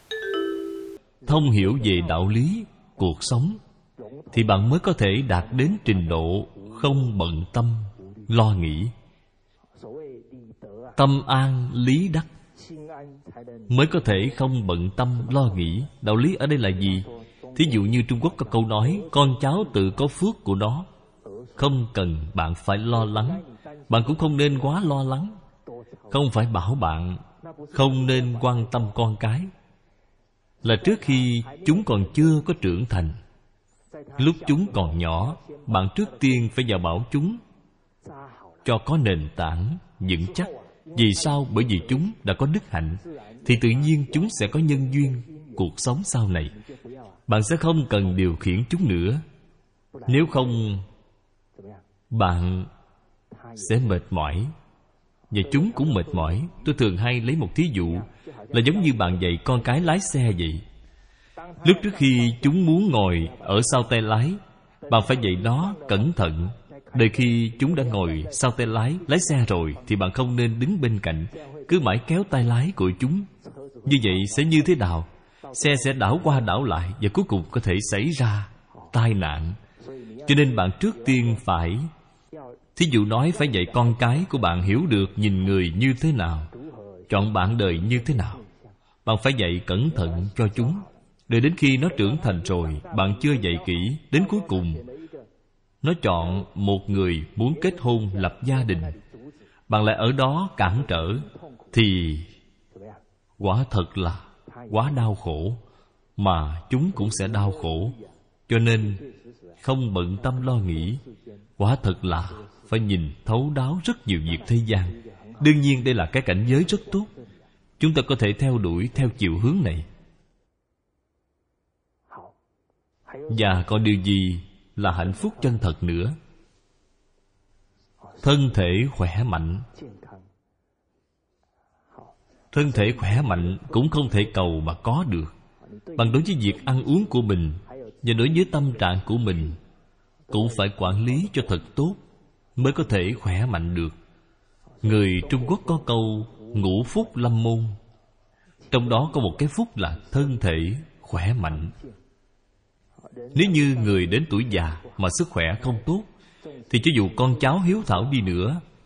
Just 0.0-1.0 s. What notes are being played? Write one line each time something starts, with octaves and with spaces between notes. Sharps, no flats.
A4
G4
E4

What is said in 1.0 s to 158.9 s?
thông hiểu về đạo lý cuộc sống thì bạn mới có thể đạt đến trình độ không bận tâm lo nghĩ. Tâm an lý đắc mới có thể không bận tâm lo nghĩ. Đạo lý ở đây là gì? Thí dụ như trung quốc có câu nói, con cháu tự có phước của nó không cần bạn phải lo lắng. Bạn cũng không nên quá lo lắng. Không phải bảo bạn không nên quan tâm con cái. Là trước khi chúng còn chưa có trưởng thành. Lúc chúng còn nhỏ, bạn trước tiên phải dạy bảo chúng cho có nền tảng, vững chắc. Vì sao? Bởi vì chúng đã có đức hạnh, thì tự nhiên chúng sẽ có nhân duyên cuộc sống sau này. Bạn sẽ không cần điều khiển chúng nữa. Nếu không bạn sẽ mệt mỏi. Và chúng cũng mệt mỏi. Tôi thường hay lấy một thí dụ là giống như bạn dạy con cái lái xe vậy. Lúc trước khi chúng muốn ngồi ở sau tay lái, bạn phải dạy nó cẩn thận. Đời khi chúng đã ngồi sau tay lái Lái xe rồi Thì bạn không nên đứng bên cạnh, Cứ mãi kéo tay lái của chúng. Như vậy sẽ như thế nào? Xe sẽ đảo qua đảo lại Và cuối cùng có thể xảy ra tai nạn. Cho nên bạn trước tiên phải Thí dụ nói phải dạy con cái của bạn hiểu được nhìn người như thế nào, Chọn bạn đời như thế nào. Bạn phải dạy cẩn thận cho chúng. Để đến khi nó trưởng thành rồi, Bạn chưa dạy kỹ Đến cuối cùng. Nó chọn một người muốn kết hôn lập gia đình. Bạn lại ở đó cản trở, Thì Quả thật là Quá đau khổ, Mà chúng cũng sẽ đau khổ. Cho nên, Không bận tâm lo nghĩ. Quả thật là Phải nhìn thấu đáo rất nhiều việc thế gian. Đương nhiên đây là cái cảnh giới rất tốt. Chúng ta có thể theo đuổi theo chiều hướng này. Và còn điều gì là hạnh phúc chân thật nữa? Thân thể khỏe mạnh. Thân thể khỏe mạnh cũng không thể cầu mà có được. Bằng đối với việc ăn uống của mình và đối với tâm trạng của mình Cũng phải quản lý cho thật tốt Mới có thể khỏe mạnh được. Người Trung Quốc có câu Ngũ phúc lâm môn Trong đó có một cái phúc là thân thể khỏe mạnh. Nếu như người đến tuổi già Mà sức khỏe không tốt Thì cho dù con cháu hiếu thảo đi nữa